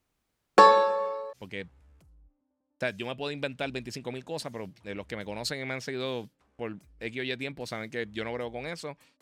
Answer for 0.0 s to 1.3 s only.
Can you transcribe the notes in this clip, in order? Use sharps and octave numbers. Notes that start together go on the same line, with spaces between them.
A4 C#5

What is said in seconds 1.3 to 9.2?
Porque yo me puedo inventar 25 mil cosas, pero los que me conocen y me han seguido por X o Y tiempo saben que yo no creo con eso.